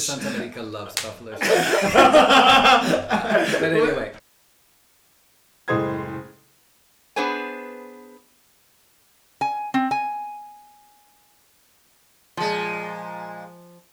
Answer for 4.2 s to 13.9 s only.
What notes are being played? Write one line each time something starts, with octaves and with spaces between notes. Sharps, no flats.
F#1 A2 G#3 C5 D#6 G#6
B3 D4 G#4 B4 C5 G#5
G#5
C4
G#5
A#2 F3 G#3